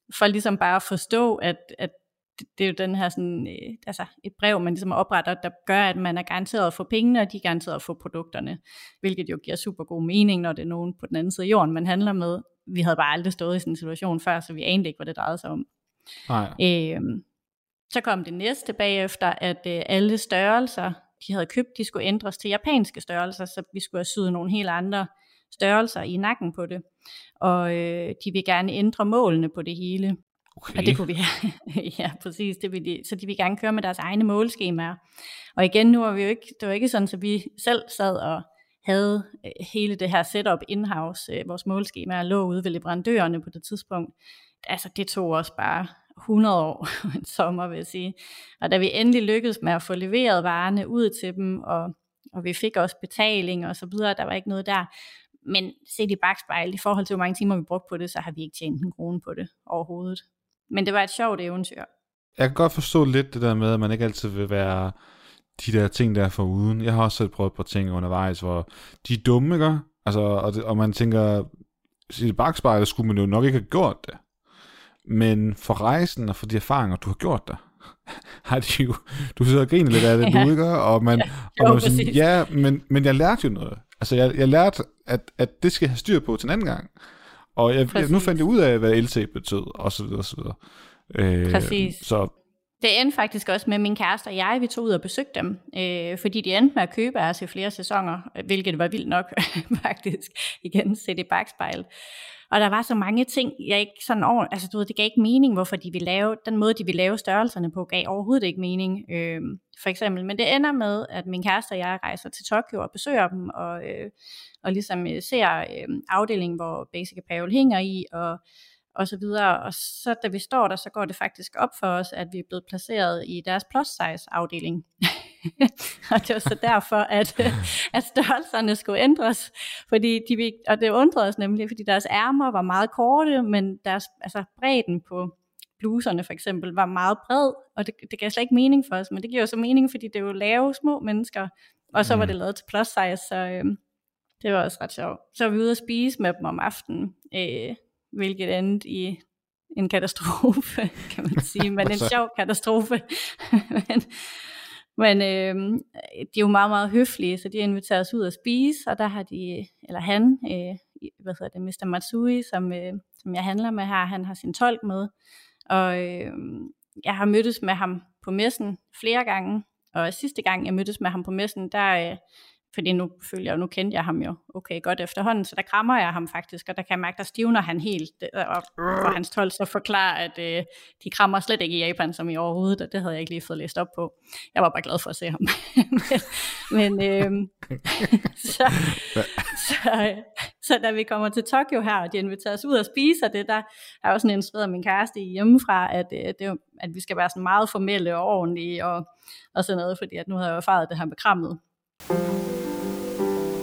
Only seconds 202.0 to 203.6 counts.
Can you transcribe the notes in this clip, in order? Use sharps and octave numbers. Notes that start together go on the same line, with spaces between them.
F3 G3
G3
B3
D4
G3
B3
G3 D4
E3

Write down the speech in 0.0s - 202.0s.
for ligesom bare at forstå, at, at det er jo den her sådan, øh, altså et brev, man ligesom opretter, der gør, at man er garanteret at få pengene, og de er garanteret at få produkterne, hvilket jo giver super god mening, når det er nogen på den anden side af jorden, man handler med. Vi havde bare aldrig stået i sådan en situation før, så vi anede ikke, hvad det drejede sig om. Nej. Øhm, så kom det næste bagefter, at øh, alle størrelser, de havde købt, de skulle ændres til japanske størrelser, så vi skulle have syet nogle helt andre størrelser i nakken på det. Og øh, de vil gerne ændre målene på det hele. Okay. Og det kunne vi ja, præcis. Det ville de, så de vil gerne køre med deres egne målskemaer. Og igen, nu var vi jo ikke, det var ikke sådan, at vi selv sad og havde øh, hele det her setup in-house. Øh, vores målskemaer lå ude ved leverandørerne på det tidspunkt. Altså, det tog os bare 100 år, en sommer vil jeg sige. Og da vi endelig lykkedes med at få leveret varerne ud til dem, og, og vi fik også betaling og så videre, der var ikke noget der. Men set i bagspejl, i forhold til hvor mange timer vi brugte på det, så har vi ikke tjent en krone på det overhovedet. Men det var et sjovt eventyr. Jeg kan godt forstå lidt det der med, at man ikke altid vil være de der ting der for uden. Jeg har også selv prøvet et par ting undervejs, hvor de er dumme, ikke? Altså, og, det, og man tænker, i bagspejlet skulle man jo nok ikke have gjort det. Men for rejsen og for de erfaringer, du har gjort der, har de jo, du sidder og griner lidt af det, ja. du ikke? Og man, ja, og man sådan, ja, men, men jeg lærte jo noget. Altså, jeg, jeg lærte, at, at det skal jeg have styr på til en anden gang. Og jeg, jeg, nu fandt jeg ud af, hvad LT betød, og så videre, så videre. Øh, Præcis. Så det endte faktisk også med min kæreste og jeg, vi tog ud og besøgte dem, øh, fordi de endte med at købe os i flere sæsoner, hvilket var vildt nok faktisk, igen set i bagspejl. Og der var så mange ting, jeg ikke sådan over, altså du ved, det gav ikke mening, hvorfor de ville lave, den måde de ville lave størrelserne på, gav overhovedet ikke mening, øh, for eksempel. Men det ender med, at min kæreste og jeg rejser til Tokyo og besøger dem, og, øh, og ligesom øh, ser øh, afdelingen, hvor Basic Apparel hænger i, og og så videre. Og så da vi står der, så går det faktisk op for os, at vi er blevet placeret i deres plus size afdeling. og det var så derfor, at, at størrelserne skulle ændres. Fordi de, og det undrede os nemlig, fordi deres ærmer var meget korte, men deres, altså bredden på bluserne for eksempel var meget bred, og det, det gav slet ikke mening for os, men det giver jo så mening, fordi det er jo lave små mennesker, og så var mm. det lavet til plus size, så øh, det var også ret sjovt. Så var vi ude at spise med dem om aftenen, øh, hvilket endte i en katastrofe, kan man sige, men en sjov katastrofe. men men øh, de er jo meget, meget høflige, så de har inviteret os ud at spise, og der har de, eller han, øh, hvad hedder det, Mr. Matsui, som, øh, som jeg handler med her, han har sin tolk med, og øh, jeg har mødtes med ham på messen flere gange, og sidste gang jeg mødtes med ham på messen, der, øh, fordi nu følger jeg, nu kendte jeg ham jo okay godt efterhånden, så der krammer jeg ham faktisk, og der kan jeg mærke, der stivner han helt, øh, og for hans tolv så forklarer, at øh, de krammer slet ikke i Japan som i overhovedet, og det havde jeg ikke lige fået læst op på. Jeg var bare glad for at se ham. men men øh, så, så, så da vi kommer til Tokyo her, og de inviterer os ud og spise, og det der er også en instrueret min kæreste hjemmefra, at, øh, det, at vi skal være sådan meget formelle og ordentlige, og, og sådan noget, fordi at nu har jeg jo erfaret det her med krammet